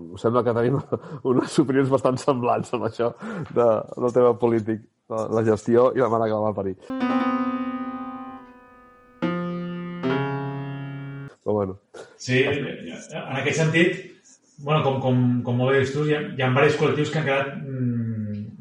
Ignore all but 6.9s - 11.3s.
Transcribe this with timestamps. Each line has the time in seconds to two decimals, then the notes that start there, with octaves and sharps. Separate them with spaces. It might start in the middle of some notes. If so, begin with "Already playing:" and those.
Already playing: C4
7.00 B3
7.10 C4
7.20 B3
9.22 F3
10.03 C3
10.10 C#3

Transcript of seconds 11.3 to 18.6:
Però bueno. Sí, en aquest sentit, bueno, com, com, com molt bé dius tu, hi ha, hi ha diversos col·lectius que han quedat mm,